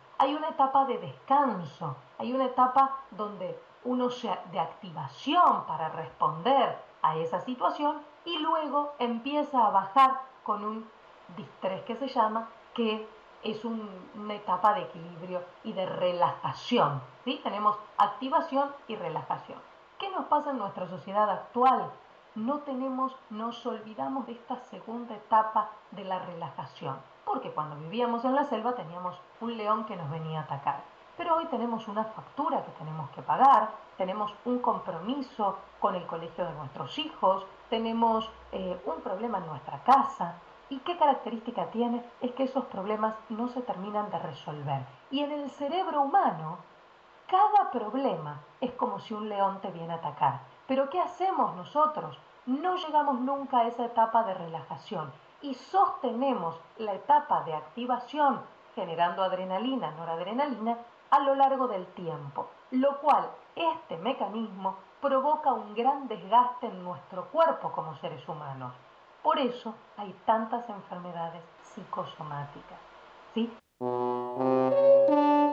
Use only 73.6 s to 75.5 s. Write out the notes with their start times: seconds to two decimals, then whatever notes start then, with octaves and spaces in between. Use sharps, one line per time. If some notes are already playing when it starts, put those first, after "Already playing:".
73.81 B2
74.37 C3
74.71 C#5
75.08 D4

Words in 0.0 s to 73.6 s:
Hay una etapa de descanso, hay una etapa donde uno se de activación para responder a esa situación y luego empieza a bajar con un distrés que se llama, que es una etapa de equilibrio y de relajación. ¿sí? Tenemos activación y relajación. ¿Qué nos pasa en nuestra sociedad actual? No tenemos, nos olvidamos de esta segunda etapa de la relajación, porque cuando vivíamos en la selva teníamos un león que nos venía a atacar. Pero hoy tenemos una factura que tenemos que pagar, tenemos un compromiso con el colegio de nuestros hijos, tenemos eh, un problema en nuestra casa. ¿Y qué característica tiene? Es que esos problemas no se terminan de resolver. Y en el cerebro humano, cada problema es como si un león te viene a atacar. Pero ¿qué hacemos nosotros? no llegamos nunca a esa etapa de relajación y sostenemos la etapa de activación generando adrenalina, noradrenalina, a lo largo del tiempo, lo cual este mecanismo provoca un gran desgaste en nuestro cuerpo como seres humanos. Por eso hay tantas enfermedades psicosomáticas, ¿sí?